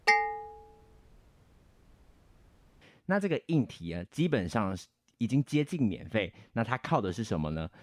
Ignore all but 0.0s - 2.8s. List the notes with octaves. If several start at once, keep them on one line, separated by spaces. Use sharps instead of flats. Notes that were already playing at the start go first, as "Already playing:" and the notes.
A4 G#5 A#6 C7